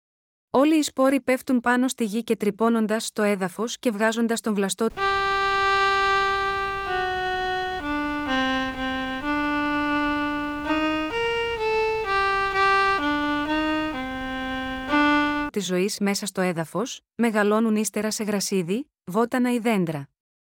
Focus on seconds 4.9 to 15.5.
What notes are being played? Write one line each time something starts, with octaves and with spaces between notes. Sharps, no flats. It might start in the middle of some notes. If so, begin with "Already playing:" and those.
G4
F#4
D4
C4
C4
D4
D#4
A#4
A4
G4
G4
D4
D#4
C4
D4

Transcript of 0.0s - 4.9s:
Όλοι οι σπόροι πέφτουν πάνω στη γη και τρυπώνοντας στο έδαφος και βγάζοντας τον βλαστό